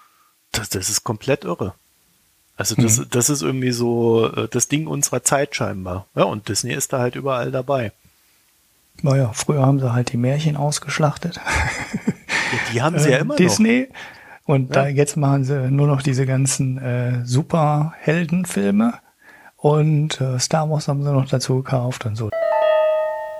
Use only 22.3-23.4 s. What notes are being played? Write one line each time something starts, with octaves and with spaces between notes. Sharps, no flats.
E5
D#5
A5
D#5